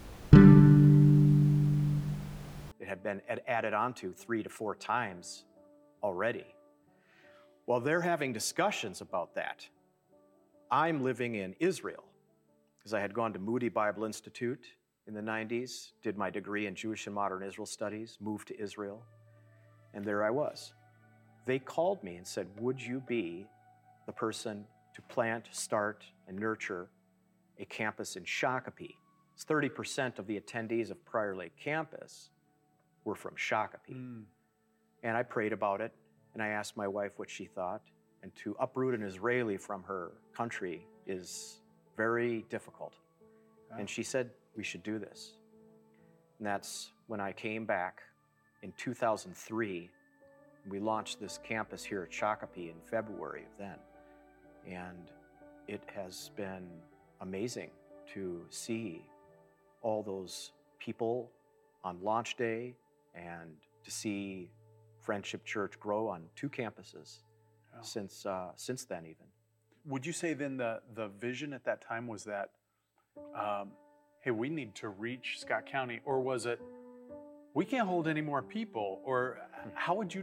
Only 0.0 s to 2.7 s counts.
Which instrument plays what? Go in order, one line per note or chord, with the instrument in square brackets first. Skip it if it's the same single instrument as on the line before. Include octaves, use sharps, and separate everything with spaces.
[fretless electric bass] D3 G3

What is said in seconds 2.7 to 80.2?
It had been ad- added onto three to four times already. Well, they're having discussions about that. I'm living in Israel because I had gone to Moody Bible Institute in the 90s, did my degree in Jewish and Modern Israel Studies, moved to Israel, and there I was. They called me and said, Would you be the person to plant, start, and nurture a campus in Shakopee? It's 30% of the attendees of Prior Lake campus were from Shakopee. Mm. And I prayed about it, and I asked my wife what she thought. And to uproot an Israeli from her country is very difficult. Wow. And she said, We should do this. And that's when I came back in 2003. We launched this campus here at Shakopee in February of then. And it has been amazing to see all those people on launch day and to see Friendship Church grow on two campuses since, uh, since then, even. Would you say then the, the vision at that time was that, um, hey, we need to reach Scott County? Or was it, we can't hold any more people? Or how would you